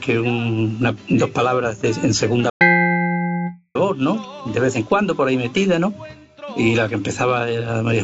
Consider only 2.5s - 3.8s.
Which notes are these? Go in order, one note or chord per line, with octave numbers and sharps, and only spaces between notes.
F3 G#5 G6 B6 C7